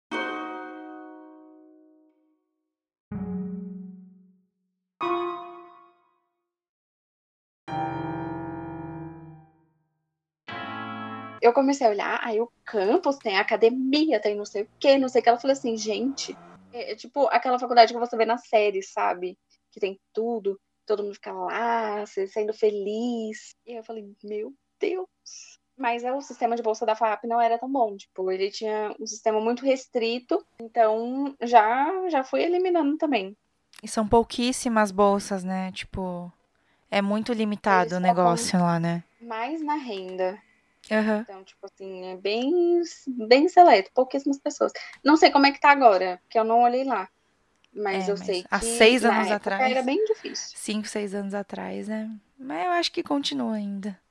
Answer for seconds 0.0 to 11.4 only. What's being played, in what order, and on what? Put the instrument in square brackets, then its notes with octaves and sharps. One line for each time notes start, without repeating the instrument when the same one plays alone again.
[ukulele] D#4 F#4 C5
[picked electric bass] F#3 G#3
[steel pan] F4 B5 C#6 D#6
[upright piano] F1 [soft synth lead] D#3 [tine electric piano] E4 A#5 [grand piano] G5
[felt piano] A2 F5 G#6 [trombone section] A3 [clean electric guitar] C4 C#4 E4